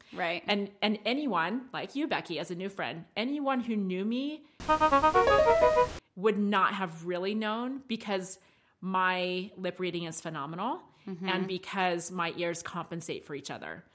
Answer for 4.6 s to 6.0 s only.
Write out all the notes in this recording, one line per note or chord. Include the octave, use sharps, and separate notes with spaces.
D#4
D#4
C#4
D#4
F#4 A#4
C#5
G#4
D#5
A#4
E5
B4 D#5
B4